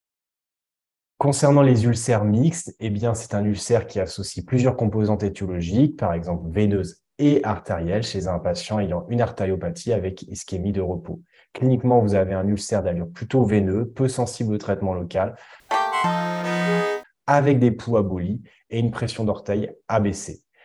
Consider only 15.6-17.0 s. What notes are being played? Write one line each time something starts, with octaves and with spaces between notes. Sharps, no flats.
A3 A#3 G4 G5
E5 F#5 C6
F3 D#4 A4
B3 D#4
G#4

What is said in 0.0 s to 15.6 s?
Concernant les ulcères mixtes, eh bien, c'est un ulcère qui associe plusieurs composantes étiologiques, par exemple veineuse et artérielle chez un patient ayant une artériopathie avec ischémie de repos. Cliniquement, vous avez un ulcère d'allure plutôt veineux, peu sensible au traitement local,